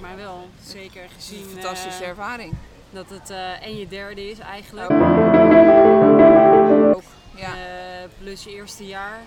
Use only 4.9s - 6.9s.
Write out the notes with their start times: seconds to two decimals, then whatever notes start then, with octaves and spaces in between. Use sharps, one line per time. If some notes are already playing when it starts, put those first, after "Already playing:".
Already playing: D3 A3 E4
5.00 F2
5.17 A3
5.34 E4
5.51 E4
5.68 G4
5.85 A3
6.01 D3
6.19 E4
6.36 G4
6.53 A3
6.70 D4